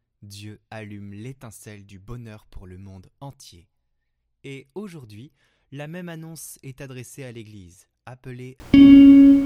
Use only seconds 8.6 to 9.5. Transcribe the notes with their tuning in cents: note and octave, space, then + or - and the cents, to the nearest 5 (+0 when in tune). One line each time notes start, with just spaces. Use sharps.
C#4 +0